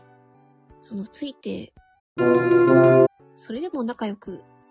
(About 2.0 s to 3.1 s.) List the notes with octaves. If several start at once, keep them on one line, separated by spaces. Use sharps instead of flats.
B2 F4
F4
F4
C3 F4
F4